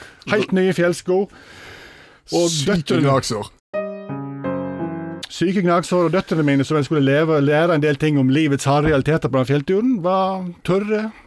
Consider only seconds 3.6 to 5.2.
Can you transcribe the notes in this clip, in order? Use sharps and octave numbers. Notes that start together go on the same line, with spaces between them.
G3 D#5
C#3
F#2 C5
E3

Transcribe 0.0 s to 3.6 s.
Helt nye fjellsko. Og Syke gnagsår.